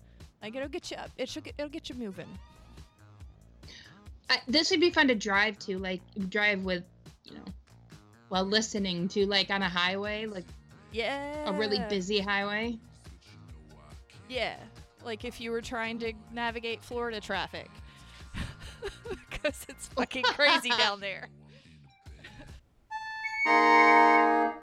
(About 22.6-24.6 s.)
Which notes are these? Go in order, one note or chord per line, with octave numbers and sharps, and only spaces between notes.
A5
C#7
A#3 D#4 G#4 A#5 C6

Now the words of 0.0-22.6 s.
Like it'll get you up. It should get, it'll get you moving. I, this would be fun to drive to, like drive with, you know, while listening to, like on a highway, like Yeah. a really busy highway. Yeah. Like if you were trying to navigate Florida traffic. Because it's fucking crazy down there.